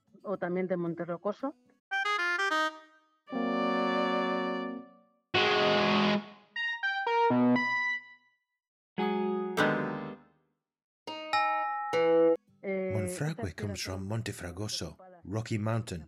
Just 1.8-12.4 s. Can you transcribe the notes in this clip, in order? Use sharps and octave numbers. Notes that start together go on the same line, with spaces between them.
G5
G#4
F4
G4
D#4
F#3 A#3 C4 D5
G#3 F#4
A#5
G5
A#4
B2
B5
F#3 G#3 F#4 G#4 D#6
D#2 D3 G#3 B3 G4 A4 E6
D#4
G#5 E6 A#6
E3